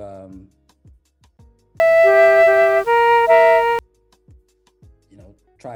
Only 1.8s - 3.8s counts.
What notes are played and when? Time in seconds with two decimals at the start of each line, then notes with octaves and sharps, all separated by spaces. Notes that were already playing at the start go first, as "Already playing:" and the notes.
Already playing: E5
2.03 G4
2.45 G4
2.86 A#4
3.28 A#4 E5